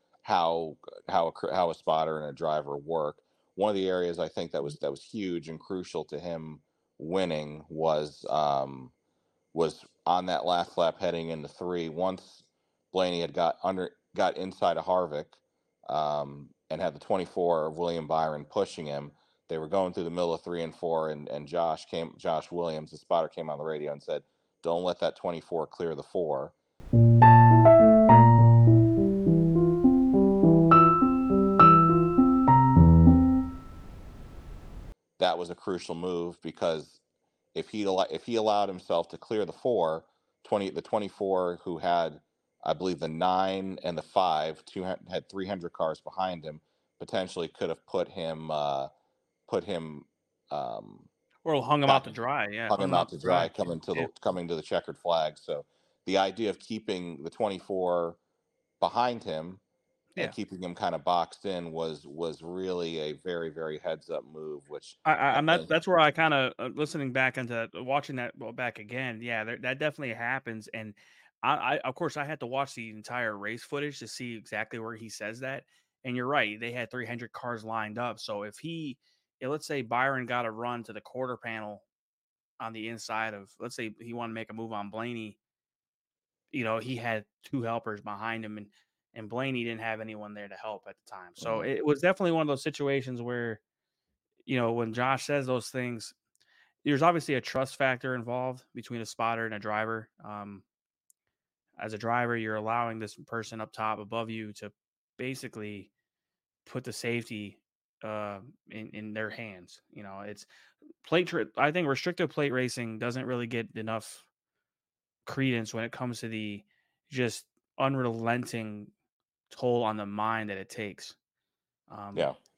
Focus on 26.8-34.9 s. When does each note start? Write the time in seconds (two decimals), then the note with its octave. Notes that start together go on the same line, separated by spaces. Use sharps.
26.93 A#2
27.21 A#2 A5
27.51 E4
27.65 E5
27.79 A3
28.09 A#2 A#5
28.38 A#2
28.67 E4
28.97 G3
29.26 E3
29.55 F4
29.84 C4
30.13 G3
30.43 E3
30.71 F4 E6
31.01 C4
31.30 G3
31.59 E3 E6
31.89 F4
32.18 C4
32.48 C3 A#5
32.76 E2
33.06 C4